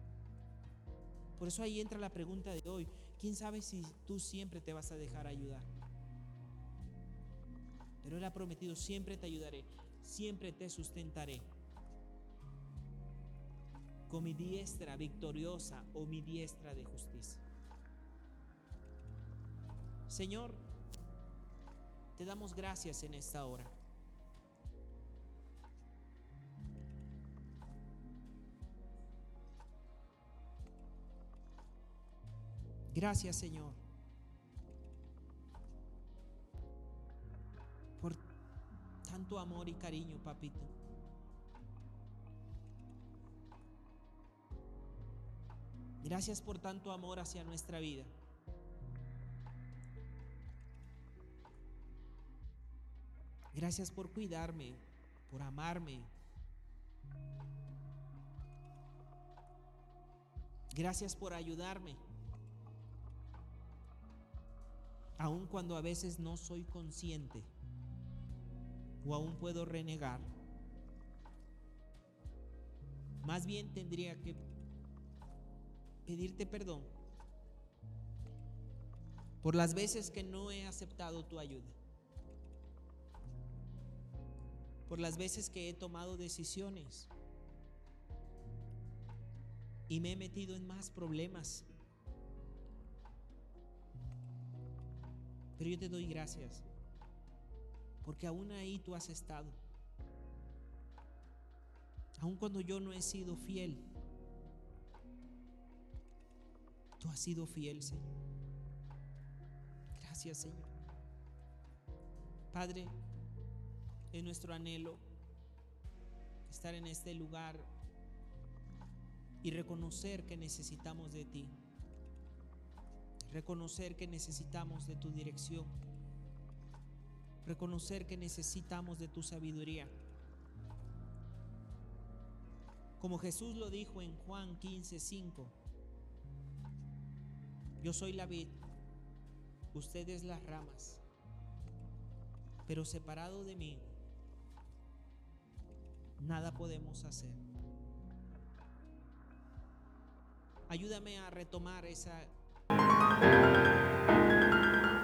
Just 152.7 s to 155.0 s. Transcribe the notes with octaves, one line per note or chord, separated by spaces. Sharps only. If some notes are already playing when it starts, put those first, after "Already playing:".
Already playing: A#1 G#2 D#3 G#3 C4 G#5
C6
C#6
D#6
G6
G1 F2 C3 G3 A#3 G#6
G6
F6
G6
G6
C2 A#2 G#3 D#4
G#6
G6
F6
G6
G6
F6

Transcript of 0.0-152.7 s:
Por eso ahí entra la pregunta de hoy. ¿Quién sabe si tú siempre te vas a dejar ayudar? Pero Él ha prometido, siempre te ayudaré, siempre te sustentaré. Con mi diestra victoriosa o mi diestra de justicia. Señor, te damos gracias en esta hora. Gracias Señor por tanto amor y cariño, papito. Gracias por tanto amor hacia nuestra vida. Gracias por cuidarme, por amarme. Gracias por ayudarme. aun cuando a veces no soy consciente o aún puedo renegar, más bien tendría que pedirte perdón por las veces que no he aceptado tu ayuda, por las veces que he tomado decisiones y me he metido en más problemas Pero yo te doy gracias, porque aún ahí tú has estado. Aun cuando yo no he sido fiel, Tú has sido fiel, Señor. Gracias, Señor. Padre, es nuestro anhelo estar en este lugar y reconocer que necesitamos de ti. Reconocer que necesitamos de tu dirección. Reconocer que necesitamos de tu sabiduría. Como Jesús lo dijo en Juan 15:5. Yo soy la vid, ustedes las ramas, pero separado de mí, nada podemos hacer. Ayúdame a retomar esa